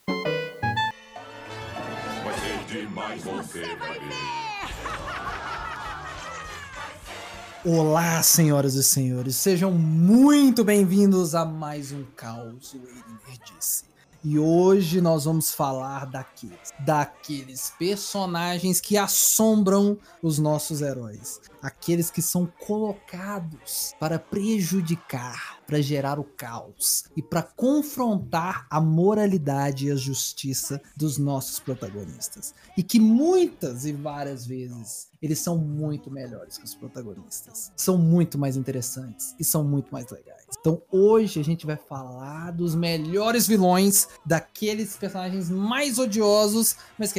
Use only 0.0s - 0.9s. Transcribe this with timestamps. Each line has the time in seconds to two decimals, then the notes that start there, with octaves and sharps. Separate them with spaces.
0.08 F#3 C#4 A4 C6
0.25 D#3 A#4 B4 D5
0.63 G2 A#2 G#5
0.77 A5